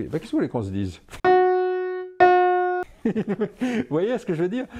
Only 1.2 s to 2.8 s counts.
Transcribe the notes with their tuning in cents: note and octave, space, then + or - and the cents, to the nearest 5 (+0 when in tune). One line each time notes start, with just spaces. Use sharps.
F#4 -15
F#4 -45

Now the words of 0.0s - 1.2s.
Ben, qu'est-ce que vous voulez qu'on se dise?